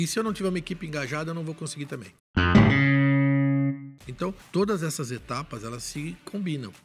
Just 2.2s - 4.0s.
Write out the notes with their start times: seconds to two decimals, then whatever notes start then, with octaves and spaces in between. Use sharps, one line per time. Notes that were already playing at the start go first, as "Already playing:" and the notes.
2.37 F2
2.55 G1 A2 G3
2.69 C#3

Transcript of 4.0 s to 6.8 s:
Então, todas essas etapas, elas se combinam.